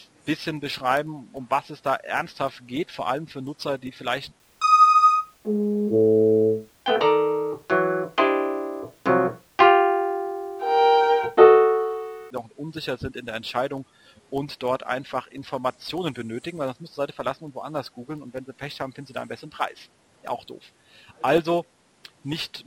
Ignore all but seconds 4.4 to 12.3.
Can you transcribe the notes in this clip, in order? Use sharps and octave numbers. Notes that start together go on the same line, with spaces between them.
D#6
G#3
A2
A3 B3 G5
D#3 A4 D5 A#5
E3 F#3
D4 E4 G4 C5 D5 D#5
C2 F3 F#3
F4 G4
A#4 G5
F#4 A4 D#5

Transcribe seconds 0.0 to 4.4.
bisschen beschreiben, um was es da ernsthaft geht, vor allem für Nutzer, die vielleicht